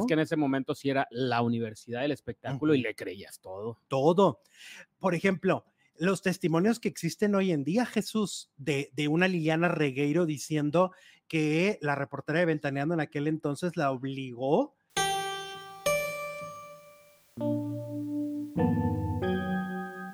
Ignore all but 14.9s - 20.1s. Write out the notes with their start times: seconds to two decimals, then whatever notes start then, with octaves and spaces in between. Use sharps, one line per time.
14.97 G4
15.86 D5
17.37 A#2 D4
18.56 F2 G#2 D#3 A#3 B3 A5
19.22 F#3 G5 D#6 G6 G#6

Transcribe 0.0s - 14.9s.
es que en ese momento sí era la universidad del espectáculo y le creías todo. todo. Por ejemplo, los testimonios que existen hoy en día, Jesús, de, de una Liliana Regueiro diciendo que la reportera de Ventaneando en aquel entonces la obligó